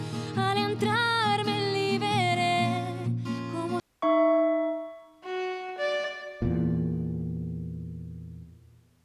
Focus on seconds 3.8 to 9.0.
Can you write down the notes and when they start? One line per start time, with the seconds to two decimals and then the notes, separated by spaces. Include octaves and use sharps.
4.02 D#4 E5 C#6
5.24 F#4
5.78 D5
6.42 E2 A#2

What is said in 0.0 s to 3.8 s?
Al entrar me liberé, como